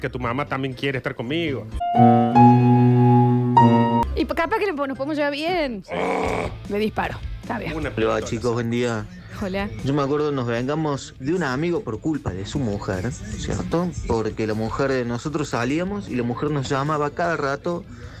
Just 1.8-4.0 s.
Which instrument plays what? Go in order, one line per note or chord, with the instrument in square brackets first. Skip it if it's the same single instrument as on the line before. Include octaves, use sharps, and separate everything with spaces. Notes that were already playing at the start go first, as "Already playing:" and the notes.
Already playing: [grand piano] F5
[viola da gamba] A#2 [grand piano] F#5
[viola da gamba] B2 [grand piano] G#5
[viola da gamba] A#2 [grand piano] A#5